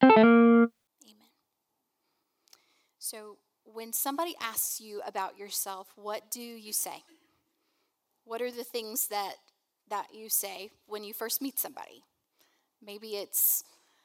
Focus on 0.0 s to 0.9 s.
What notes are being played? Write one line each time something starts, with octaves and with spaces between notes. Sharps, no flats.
C4
A4
A3
A#3